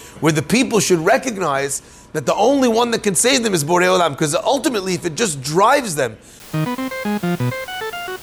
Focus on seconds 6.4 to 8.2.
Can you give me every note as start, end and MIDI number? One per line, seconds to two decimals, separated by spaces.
6.54 6.64 51
6.66 6.74 59
6.78 6.88 60
6.91 7.03 72
7.05 7.17 56
7.23 7.35 53
7.40 7.50 47
7.51 7.64 72
7.68 7.80 78
7.81 7.89 69
7.93 8.07 77
8.08 8.16 66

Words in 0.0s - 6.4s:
where the people should recognize that the only one that can save them is Borei Olam. Because ultimately, if it just drives them